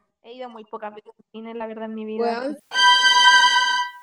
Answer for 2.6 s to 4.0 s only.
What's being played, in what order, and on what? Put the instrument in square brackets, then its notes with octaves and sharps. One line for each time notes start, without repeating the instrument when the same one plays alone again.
[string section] B5 G6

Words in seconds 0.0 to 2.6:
He ido muy pocas veces al cine, la verdad, en mi vida.